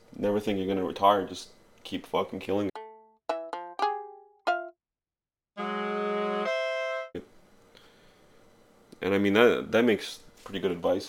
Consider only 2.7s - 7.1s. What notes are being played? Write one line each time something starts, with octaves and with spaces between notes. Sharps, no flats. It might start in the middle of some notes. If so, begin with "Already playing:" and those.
A3
E3 E5
F3
G4 G#4
F4 E5 F5
F#3 G#3
C5 E5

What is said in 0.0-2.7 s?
never think you're going to retire. Just keep fucking killing